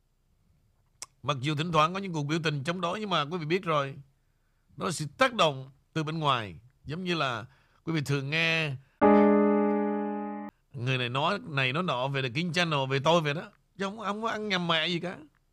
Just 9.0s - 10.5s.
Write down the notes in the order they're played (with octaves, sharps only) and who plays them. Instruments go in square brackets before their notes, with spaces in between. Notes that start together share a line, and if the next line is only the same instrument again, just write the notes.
[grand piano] G#3 D4 G#4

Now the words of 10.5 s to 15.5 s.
người này nói này nói nọ về The King Channel về tôi về đó. Chứ không, không có ăn nhầm mẹ gì cả